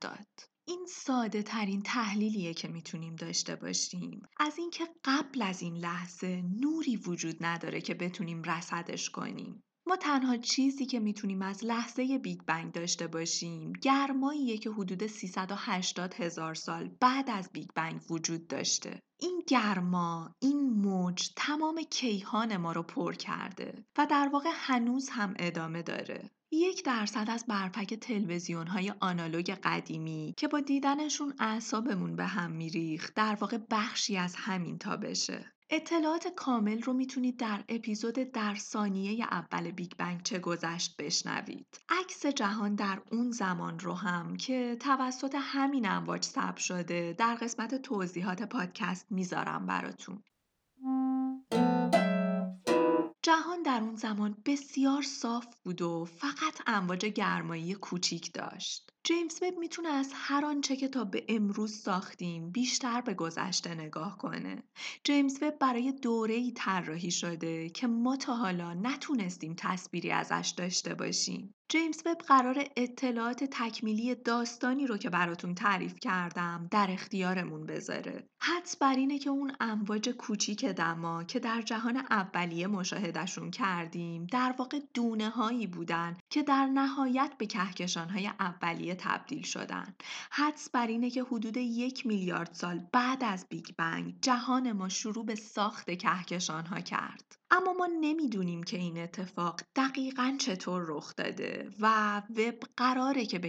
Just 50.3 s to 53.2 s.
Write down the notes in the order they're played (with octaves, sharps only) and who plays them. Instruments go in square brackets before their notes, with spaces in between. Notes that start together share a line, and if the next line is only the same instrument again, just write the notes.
[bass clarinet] C4
[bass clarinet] F3 [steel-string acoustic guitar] A3 B3
[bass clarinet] F#3 [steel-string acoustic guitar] G#3 E5 G5
[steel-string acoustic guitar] F2 D#3 E3 [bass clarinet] B4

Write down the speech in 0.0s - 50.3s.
داد. این ساده ترین تحلیلیه که می‌تونیم داشته باشیم. از اینکه قبل از این لحظه نوری وجود نداره که بتونیم رصدش کنیم. ما تنها چیزی که می‌تونیم از لحظه بیگ بنگ داشته باشیم گرماییه که حدود 380 هزار سال بعد از بیگ بنگ وجود داشته. این گرما، این موج تمام کیهان ما رو پر کرده و در واقع هنوز هم ادامه داره. یک درصد از برفک تلویزیون های آنالوگ قدیمی که با دیدنشون اعصابمون به هم میریخت در واقع بخشی از همین تابشه. اطلاعات کامل رو می‌تونید در اپیزود در ثانیه اول بیگ بنگ چه گذشت بشنوید. عکس جهان در اون زمان رو هم که توسط همین امواج ثبت شده در قسمت توضیحات پادکست می‌ذارم براتون.